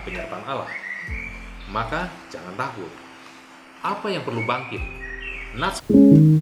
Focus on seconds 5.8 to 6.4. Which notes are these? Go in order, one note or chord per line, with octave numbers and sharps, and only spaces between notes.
G#3 C#4
D#3